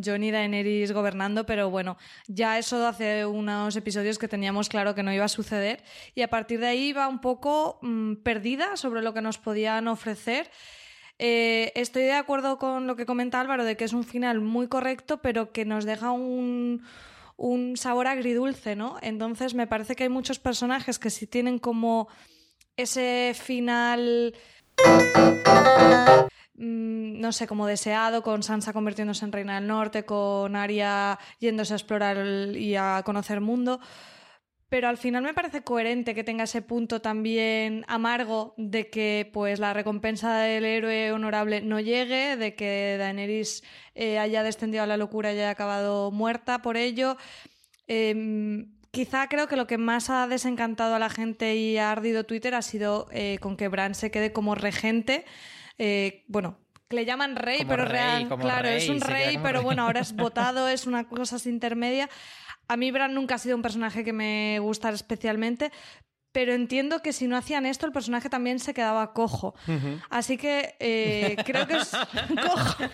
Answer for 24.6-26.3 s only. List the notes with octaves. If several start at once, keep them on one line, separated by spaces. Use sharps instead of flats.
C5
A#1 A2 E3 B4
B4
A#1 A2 E3
A#1 A2 E3 G4
D4
C4
A#1 A2 E3 C4
B3
C3 D#3 C4